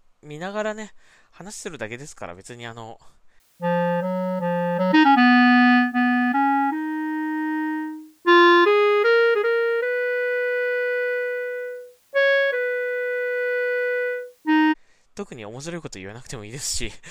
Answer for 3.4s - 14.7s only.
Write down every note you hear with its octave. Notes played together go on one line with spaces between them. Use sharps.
F3
F#3
F3
F#3
D#4
C#4
B3
B3
C#4
D#4
F4
G#4
A#4
G#4
A#4
B4
C#5
B4
D#4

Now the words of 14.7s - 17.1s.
特に面白いこと言わなくてもいいですし、